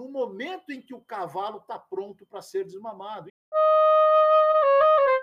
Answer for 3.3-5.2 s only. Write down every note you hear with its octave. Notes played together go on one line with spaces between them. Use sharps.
D#5
D#5
C#5
D#5
C#5
C5